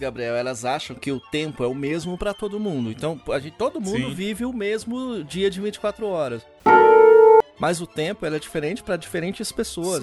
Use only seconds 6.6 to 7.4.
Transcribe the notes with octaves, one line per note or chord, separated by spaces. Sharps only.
A4 A#4